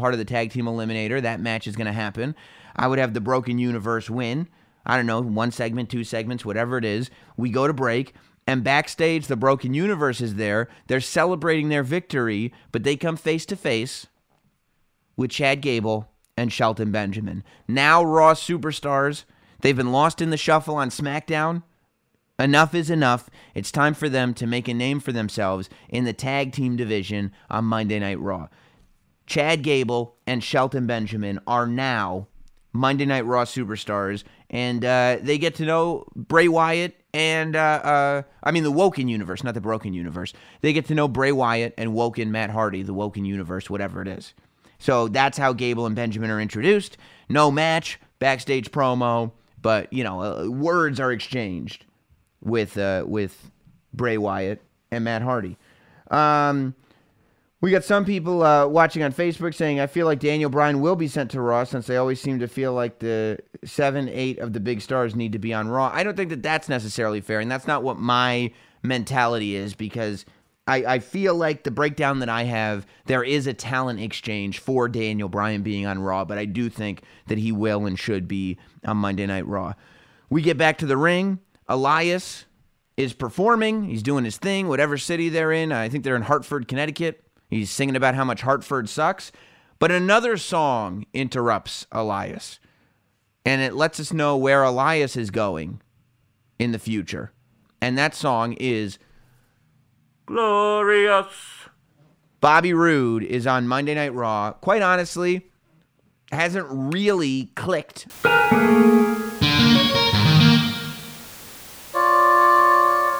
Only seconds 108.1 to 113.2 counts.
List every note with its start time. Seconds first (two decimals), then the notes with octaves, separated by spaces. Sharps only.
108.25 A#4 B4 G#5 A#5
108.51 A3 A#3 G#4
109.42 D3
109.59 A#3
109.76 C#5
109.95 A#4
110.13 G#2
110.25 D#3
110.40 A#3
111.94 F4 C#5 D5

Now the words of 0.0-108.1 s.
part of the Tag Team Eliminator, that match is going to happen. I would have the Broken Universe win. I don't know, one segment, two segments, whatever it is. We go to break. And backstage, the Broken Universe is there. They're celebrating their victory, but they come face to face with Chad Gable and Shelton Benjamin. Now, Raw superstars, they've been lost in the shuffle on SmackDown. Enough is enough. It's time for them to make a name for themselves in the tag team division on Monday Night Raw. Chad Gable and Shelton Benjamin are now Monday Night Raw superstars, and uh, they get to know Bray Wyatt and uh, uh, I mean the Woken universe, not the Broken universe. They get to know Bray Wyatt and Woken Matt Hardy, the Woken universe, whatever it is. So that's how Gable and Benjamin are introduced. No match, backstage promo, but you know uh, words are exchanged with uh, with Bray Wyatt and Matt Hardy. Um, we got some people uh, watching on Facebook saying, I feel like Daniel Bryan will be sent to Raw since they always seem to feel like the seven, eight of the big stars need to be on Raw. I don't think that that's necessarily fair, and that's not what my mentality is because I, I feel like the breakdown that I have, there is a talent exchange for Daniel Bryan being on Raw, but I do think that he will and should be on Monday Night Raw. We get back to the ring. Elias is performing. He's doing his thing, whatever city they're in. I think they're in Hartford, Connecticut. He's singing about how much Hartford sucks. But another song interrupts Elias. And it lets us know where Elias is going in the future. And that song is Glorious. Bobby Roode is on Monday Night Raw. Quite honestly, hasn't really clicked